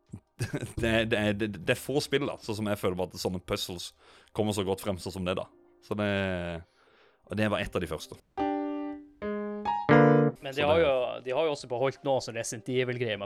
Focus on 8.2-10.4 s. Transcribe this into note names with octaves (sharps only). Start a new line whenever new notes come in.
D4 G4
G#3
G#5 A#5
D3 A#3 F4 A#4 B4